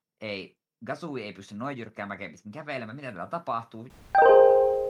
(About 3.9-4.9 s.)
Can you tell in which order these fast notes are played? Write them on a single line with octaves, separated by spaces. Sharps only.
G5 D#5 A#4 C5 G#4